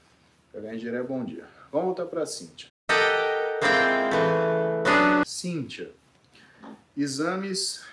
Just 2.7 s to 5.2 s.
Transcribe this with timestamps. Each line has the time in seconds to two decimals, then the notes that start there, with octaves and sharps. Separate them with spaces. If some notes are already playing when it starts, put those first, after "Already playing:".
2.89 G4 A4 A#4 D#5 F#5 G5
3.62 G#3 A#3 C4 E4 F4 G5
4.11 C#3 E3 A3
4.85 F#3 B3 C#4 D4 G#4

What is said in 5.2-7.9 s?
Cíntia. Exames